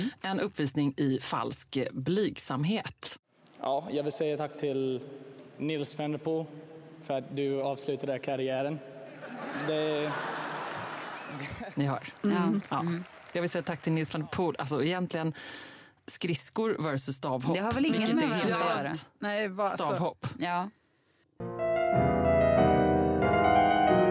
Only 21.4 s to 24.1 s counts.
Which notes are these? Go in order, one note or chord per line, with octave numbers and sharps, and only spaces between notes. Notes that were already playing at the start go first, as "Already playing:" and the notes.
Already playing: A#2 F3 A#3
E5
F5
E2 C#3 E3 G3
E5
D#5
E2 C3 D#3 G3 A#3 F#5
G#2 E3 G#3 F5
F5
F#5
G5
F#5
A#2 F#3 A#3 D#5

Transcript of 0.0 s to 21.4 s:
En uppvisning i falsk blygsamhet. Ja, jag vill säga tack till Nils van der Poel för att du avslutade karriären. Det, Ni hör. Ja. Ja. Jag vill säga tack till Nils van der Poel. Alltså egentligen skridskor versus stavhopp. Det har väl ingen med varandra att göra. Nej, alltså, Stavhopp. Ja.